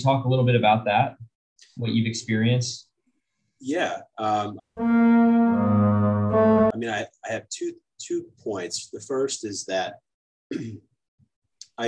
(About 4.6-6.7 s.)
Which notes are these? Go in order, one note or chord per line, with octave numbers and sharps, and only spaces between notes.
A#3
G#2
A3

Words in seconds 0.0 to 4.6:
talk a little bit about that? What you've experienced? Yeah, um,